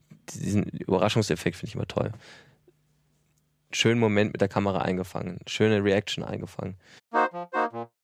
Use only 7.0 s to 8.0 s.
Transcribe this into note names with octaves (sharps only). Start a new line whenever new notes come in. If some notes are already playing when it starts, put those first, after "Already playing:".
A#3 D#4 F#4 C5
F3
A#3 D#4 F#4 C5
A#2